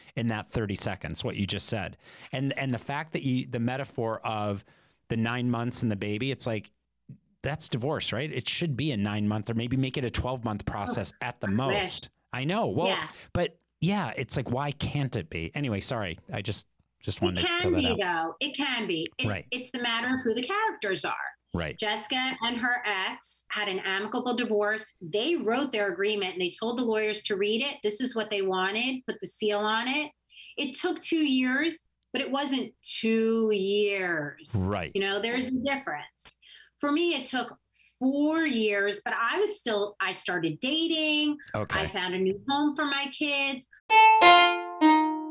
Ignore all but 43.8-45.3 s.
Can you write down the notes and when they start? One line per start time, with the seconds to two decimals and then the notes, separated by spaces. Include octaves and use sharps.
43.90 A4
44.21 F4
44.81 D#4